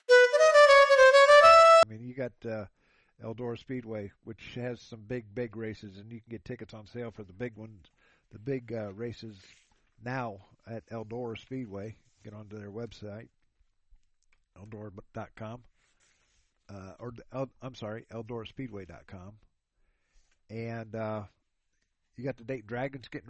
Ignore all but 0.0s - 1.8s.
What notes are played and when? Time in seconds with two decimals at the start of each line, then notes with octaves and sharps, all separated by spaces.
0.09 B4
0.33 D5
0.39 D#5
0.53 D5
0.68 C#5
0.89 C#5
0.97 C5
1.13 C#5
1.27 D5
1.42 E5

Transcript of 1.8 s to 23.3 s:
mean, you got uh, Eldora Speedway, which has some big, big races, and you can get tickets on sale for the big ones, the big uh, races now at Eldora Speedway. Get onto their website, eldora.com, uh, or El, I'm sorry, eldoraspeedway.com, and uh, you got the Dayton Dragons getting